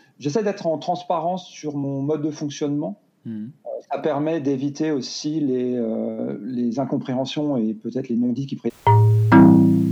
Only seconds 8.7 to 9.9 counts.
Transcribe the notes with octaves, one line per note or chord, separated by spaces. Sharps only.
A2
E3 G3 C4 E4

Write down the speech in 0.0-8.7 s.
J'essaie d'être en transparence sur mon mode de fonctionnement. Hmm. Euh, ça permet d'éviter aussi les, euh, les incompréhensions et peut-être les non-dits qu'il pourrait